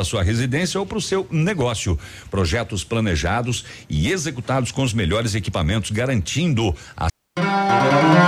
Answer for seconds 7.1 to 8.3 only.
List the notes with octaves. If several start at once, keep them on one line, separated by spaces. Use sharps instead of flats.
F3
G3
A#2
C3
C#3
D#3
F3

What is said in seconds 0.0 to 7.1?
sua residência ou para o seu negócio. Projetos planejados e executados com os melhores equipamentos, garantindo a